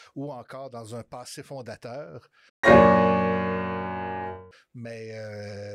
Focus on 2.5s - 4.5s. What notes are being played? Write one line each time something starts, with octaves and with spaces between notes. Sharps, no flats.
F#2 A#2 D4 F4 C#5 A#6